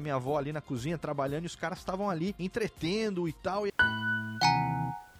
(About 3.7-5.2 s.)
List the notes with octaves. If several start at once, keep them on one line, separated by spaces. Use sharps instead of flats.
A2 B5 F#6
D#2 C3 E3 F#5 G#5 A#5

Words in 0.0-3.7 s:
minha avó ali na cozinha trabalhando e os caras estavam ali entretendo e tal, e